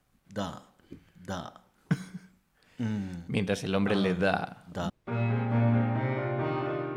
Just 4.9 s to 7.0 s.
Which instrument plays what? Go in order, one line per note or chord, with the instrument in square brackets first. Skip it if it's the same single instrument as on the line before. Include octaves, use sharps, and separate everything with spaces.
[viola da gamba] A#2 [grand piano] G3 A#3
[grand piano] G#3 C4
[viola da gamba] A#2 [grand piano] A#3 D4
[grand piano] G#3 C4
[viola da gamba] C3 [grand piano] C4 D#4
[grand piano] D4 F4
[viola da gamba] D#3 [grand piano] D#4 G4
[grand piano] D4 F4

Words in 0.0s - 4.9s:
da, da. Mm, Mientras el hombre le da, Da.